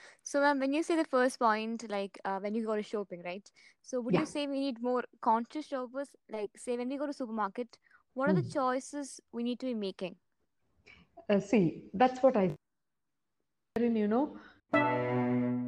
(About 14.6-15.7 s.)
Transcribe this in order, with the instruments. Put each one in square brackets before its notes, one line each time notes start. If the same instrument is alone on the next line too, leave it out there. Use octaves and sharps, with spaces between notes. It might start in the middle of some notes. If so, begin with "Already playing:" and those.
[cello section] B2 [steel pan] D4 E5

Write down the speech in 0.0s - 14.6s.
So, ma'am, when you say the first point, like uh, when you go to shopping, right? So, would Yeah. you say we need more conscious shoppers? Like, say, when we go to supermarket, what are the Hmm. choices we need to be making? Uh, see, that's what I wherein, you know,